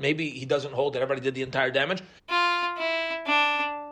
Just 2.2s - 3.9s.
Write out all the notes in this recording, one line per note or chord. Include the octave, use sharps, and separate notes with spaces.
F4
E4
D4